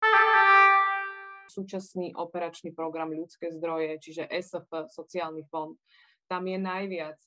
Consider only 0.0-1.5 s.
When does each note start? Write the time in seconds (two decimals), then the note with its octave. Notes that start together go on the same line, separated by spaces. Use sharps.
0.03 A4
0.14 G4
0.19 A4
0.34 G4